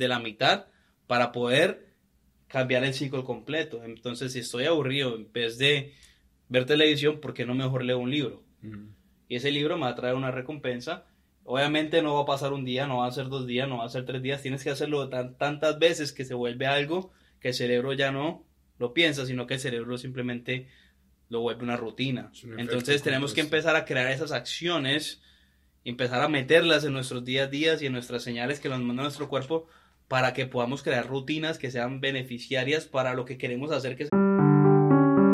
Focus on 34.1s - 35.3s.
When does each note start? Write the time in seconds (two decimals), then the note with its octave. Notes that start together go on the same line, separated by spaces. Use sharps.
34.12 G3
34.39 D3
34.64 G4
34.90 C#4
35.17 G3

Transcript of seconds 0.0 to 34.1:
de la mitad para poder cambiar el ciclo completo. Entonces, si estoy aburrido, en vez de ver televisión, ¿por qué no mejor leo un libro? Y ese libro me va a traer una recompensa. Obviamente no va a pasar un día, no va a ser dos días, no va a ser tres días. Tienes que hacerlo tantas veces que se vuelve algo que el cerebro ya no lo piensa, sino que el cerebro simplemente lo vuelve una rutina. Entonces tenemos que empezar a crear esas acciones, empezar a meterlas en nuestros días a días y en nuestras señales que nos manda nuestro cuerpo para que podamos crear rutinas que sean beneficiarias para lo que queremos hacer, que es